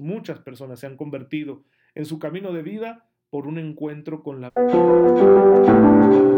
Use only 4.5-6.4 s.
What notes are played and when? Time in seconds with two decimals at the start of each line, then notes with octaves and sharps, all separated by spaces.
4.56 B3
4.73 F3
4.88 B4
5.04 B3
5.20 G3
5.35 G3
5.52 B3
5.67 A2
5.83 D4
5.99 C3
6.15 C3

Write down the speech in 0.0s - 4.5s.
Muchas personas se han convertido en su camino de vida por un encuentro con la